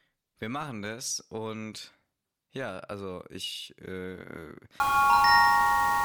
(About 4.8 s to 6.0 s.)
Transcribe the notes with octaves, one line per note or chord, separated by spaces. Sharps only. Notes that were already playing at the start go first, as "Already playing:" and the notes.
Already playing: G#5 C#6 F6
A#5 F6
A#6